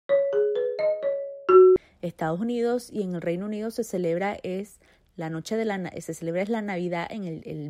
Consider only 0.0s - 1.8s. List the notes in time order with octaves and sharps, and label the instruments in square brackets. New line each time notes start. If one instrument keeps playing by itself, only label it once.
[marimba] C#5
G#4
B4
D#5
C#5
F#4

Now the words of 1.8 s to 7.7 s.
Estados Unidos y en el Reino Unido se celebra es la noche de la se celebra es la Navidad en el, el